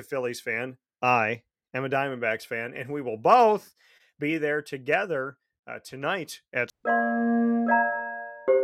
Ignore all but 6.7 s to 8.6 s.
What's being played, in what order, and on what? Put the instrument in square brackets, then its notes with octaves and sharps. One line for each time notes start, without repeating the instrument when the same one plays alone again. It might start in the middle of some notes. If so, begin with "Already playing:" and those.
[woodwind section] A#3 [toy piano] A#4 D5 F5 C6
[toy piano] A#4 D5 F5 A#5
G4 C5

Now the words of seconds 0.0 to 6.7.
a Phillies fan. I am a Diamondbacks fan, and we will both be there together uh, tonight at